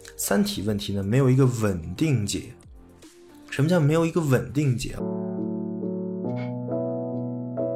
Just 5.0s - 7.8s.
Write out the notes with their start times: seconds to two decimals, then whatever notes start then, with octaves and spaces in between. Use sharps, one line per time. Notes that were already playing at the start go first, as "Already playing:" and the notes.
Already playing: A2 F#3 A3
5.37 A2
5.80 F#3 A3
6.24 B2
6.68 B3 E4 C#5 E5
7.12 B2
7.57 B3 E4 C#5 E5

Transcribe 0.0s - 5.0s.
三体问题呢，没有一个稳定解。什么叫没有一个稳定解？